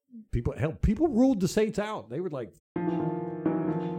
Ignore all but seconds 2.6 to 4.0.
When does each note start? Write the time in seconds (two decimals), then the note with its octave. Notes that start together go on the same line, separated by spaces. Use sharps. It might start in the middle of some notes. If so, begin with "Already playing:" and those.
2.76 F3
2.87 E3
3.00 D#3 F3
3.46 E3 F#3
3.67 D#3 F3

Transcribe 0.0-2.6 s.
people hell, people ruled the Saints out. They were like